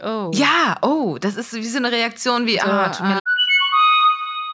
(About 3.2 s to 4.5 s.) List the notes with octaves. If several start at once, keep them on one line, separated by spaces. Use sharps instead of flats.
F#6
F#7
C#7
C#6
D#6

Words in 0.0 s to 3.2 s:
Oh. ja, oh, das ist wie so eine Reaktion wie, ah, tut mir ah.